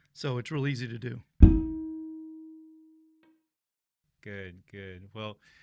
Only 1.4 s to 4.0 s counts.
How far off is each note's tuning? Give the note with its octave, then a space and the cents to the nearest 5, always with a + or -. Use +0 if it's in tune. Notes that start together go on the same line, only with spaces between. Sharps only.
D#4 +35